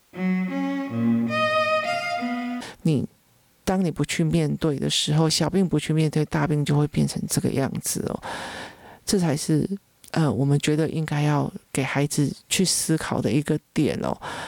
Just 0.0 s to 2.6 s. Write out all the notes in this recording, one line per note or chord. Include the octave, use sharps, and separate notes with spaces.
F#3
C#4
A#2
D#5
F5
B3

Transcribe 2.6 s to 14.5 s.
你。当你不去面对的时候，小病不去面对，大病就会变成这个样子哦。这才是呃，我们觉得应该要给孩子去思考的一个点哦。